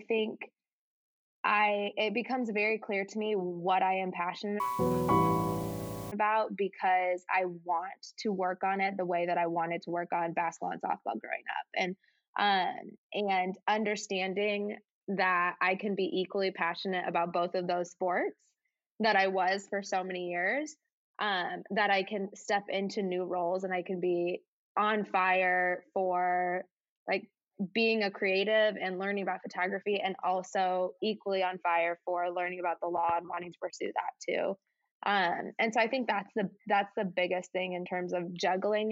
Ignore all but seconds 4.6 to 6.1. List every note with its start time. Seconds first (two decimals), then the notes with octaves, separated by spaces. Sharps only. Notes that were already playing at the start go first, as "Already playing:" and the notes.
Already playing: B5 C#6
4.79 E2 B2 F#3 B3
5.09 A1 G2 E3 B5 C#6